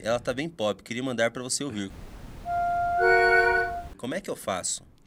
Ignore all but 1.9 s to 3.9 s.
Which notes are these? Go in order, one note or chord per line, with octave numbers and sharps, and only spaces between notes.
F5
F#4 A#4 F#6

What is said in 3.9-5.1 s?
Como é que eu faço?